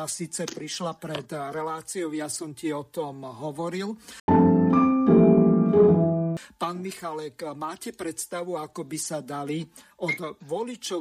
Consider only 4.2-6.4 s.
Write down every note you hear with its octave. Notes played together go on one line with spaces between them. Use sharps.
G2 F3 A3 C4 A5
C4 D6
E3 F3 G3 A3 A#3 C#4
F3 F#3 G#3 G#4
E3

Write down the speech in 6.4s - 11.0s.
Pán Michalek, máte predstavu, ako by sa dali od voličov